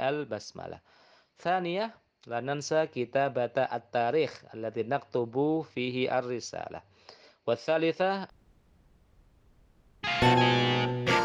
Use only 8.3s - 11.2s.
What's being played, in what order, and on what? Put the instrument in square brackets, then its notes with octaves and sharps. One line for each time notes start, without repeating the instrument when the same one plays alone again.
[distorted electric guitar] F4 G#4
[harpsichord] A#1 A5 [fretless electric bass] B2 [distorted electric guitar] F4 F#4
[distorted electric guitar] D#4 G#5
[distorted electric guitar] F2 G#3 [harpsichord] F3 A#3 D4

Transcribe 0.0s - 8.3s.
al basmalah. Thaniyah la nansa kitabata at-tarikh allati naktubu fihi ar-risalah. Wathalitha